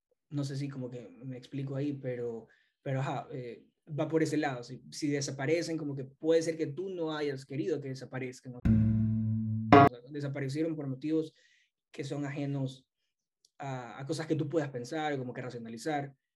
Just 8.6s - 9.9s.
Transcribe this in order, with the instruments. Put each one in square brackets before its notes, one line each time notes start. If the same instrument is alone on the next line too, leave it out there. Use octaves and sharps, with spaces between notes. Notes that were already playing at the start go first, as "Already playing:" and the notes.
[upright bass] A2
C#3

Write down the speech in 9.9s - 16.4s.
sea, desaparecieron por motivos que son ajenos a, a, cosas que tú puedas pensar como que racionalizar.